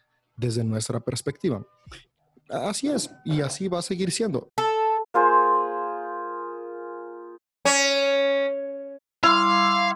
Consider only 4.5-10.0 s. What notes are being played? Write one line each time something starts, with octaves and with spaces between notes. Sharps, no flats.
A4
A#3 F4 G#4 C5
C#4
G3 E4 F5 C6 D6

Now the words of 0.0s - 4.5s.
desde nuestra perspectiva. Así es, y así va a seguir siendo.